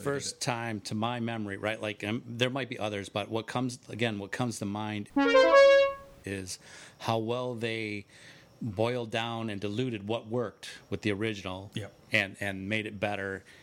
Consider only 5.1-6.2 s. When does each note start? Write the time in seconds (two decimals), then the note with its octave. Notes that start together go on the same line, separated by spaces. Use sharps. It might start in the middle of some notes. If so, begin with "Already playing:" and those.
5.16 C#4
5.25 A#4
5.34 C5
5.42 E4
5.51 C#5